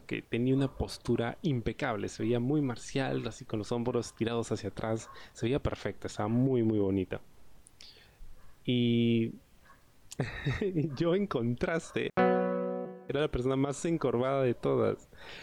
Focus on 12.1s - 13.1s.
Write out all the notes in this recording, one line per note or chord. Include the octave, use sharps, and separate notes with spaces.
F#3 B3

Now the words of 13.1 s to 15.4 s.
era la persona más encorvada de todas.